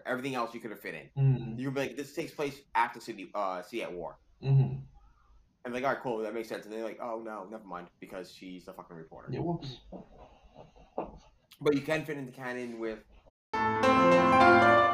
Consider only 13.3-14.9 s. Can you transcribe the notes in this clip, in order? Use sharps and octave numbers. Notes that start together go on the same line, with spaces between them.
A2 A4
A2
C4 C5
F3
C4 C5
A2
G5
A2 F4 F5
D4 D5
D5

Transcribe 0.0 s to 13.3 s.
Everything else you could have fit in. mm You'd be like, this takes place after City uh City at War. hmm And like, all right, cool, that makes sense. And they're like, oh no, never mind, because she's a fucking reporter. Yeah, whoops. But you can fit into canon with